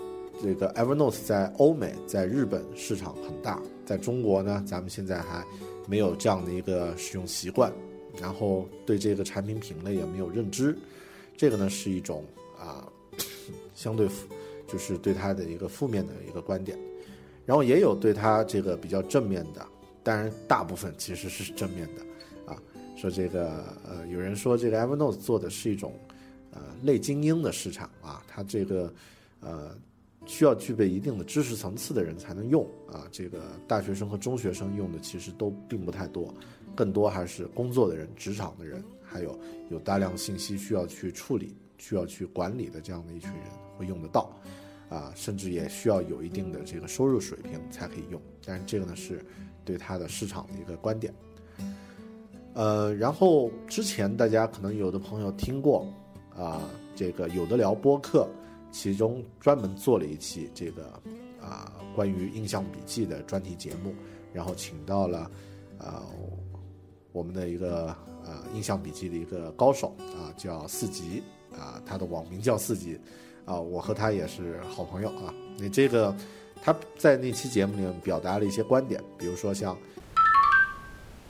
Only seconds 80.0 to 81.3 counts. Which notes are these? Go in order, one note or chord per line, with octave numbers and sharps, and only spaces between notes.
E6
A6
C#6
D6
G6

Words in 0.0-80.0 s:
这个 Evernote 在欧美、在日本市场很大，在中国呢，咱们现在还 没有这样的一个使用习惯，然后对这个产品品类也没有认知，这个呢是一种啊相对就是对它的一个负面的一个观点，然后也有对它这个比较正面的。当然，大部分其实是正面的，啊，说这个呃，有人说这个 Evernote 做的是一种 呃类精英的市场啊，它这个呃需要具备一定的知识层次的人才能用啊，这个大学生和中学生用的其实都并不太多，更多还是工作的人、职场的人，还有有大量信息需要去处理、需要去管理的这样的一群人会用得到。啊，甚至也需要有一定的这个收入水平才可以用，但是这个呢是对它的市场的一个观点。呃，然后之前大家可能有的朋友听过啊，这个有的聊播客，其中专门做了一期这个啊关于印象笔记的专题节目，然后请到了啊我们的一个呃印象笔记的一个高手啊，叫四级啊，他的网名叫四级。啊，我和他也是好朋友啊。你这个，他在那期节目里面表达了一些观点，比如说像，